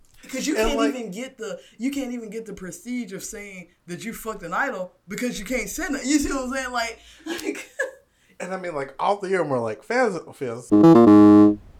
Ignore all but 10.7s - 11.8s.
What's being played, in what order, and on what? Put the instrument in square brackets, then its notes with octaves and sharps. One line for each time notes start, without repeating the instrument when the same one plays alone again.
[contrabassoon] G#2
E3
A#2
G#2